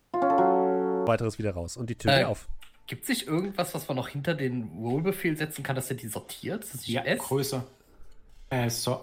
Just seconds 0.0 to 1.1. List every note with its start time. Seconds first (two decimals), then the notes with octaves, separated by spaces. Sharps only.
0.14 F4
0.22 C#4
0.30 A4
0.38 F#3